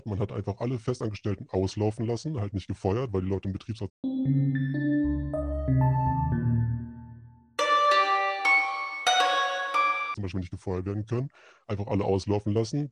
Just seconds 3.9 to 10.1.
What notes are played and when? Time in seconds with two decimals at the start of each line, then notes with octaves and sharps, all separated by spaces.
4.04 C4
4.25 C#3
4.55 A6
4.74 D4
5.04 C#2
5.34 D#5
5.68 C3
5.81 A5
6.06 D#2
6.32 A#2
7.59 D5
7.91 G4
8.45 C#6
9.07 F#5
9.20 C#5
9.74 D6